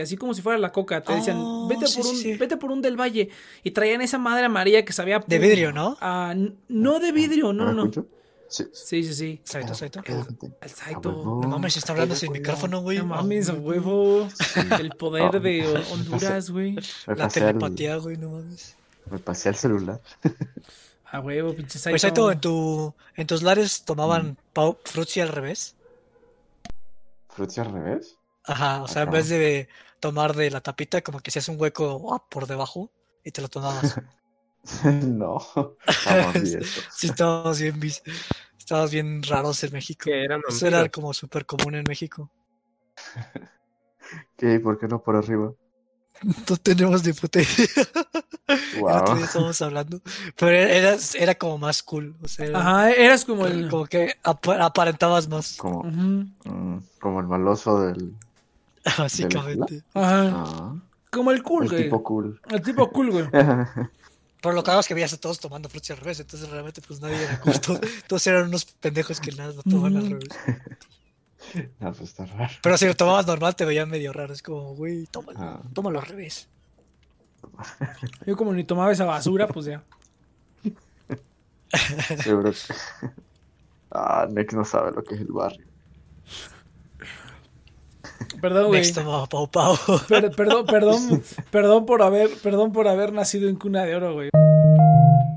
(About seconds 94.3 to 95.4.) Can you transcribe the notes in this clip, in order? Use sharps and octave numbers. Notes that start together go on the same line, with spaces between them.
D#3 D#5
D#3
F5
C3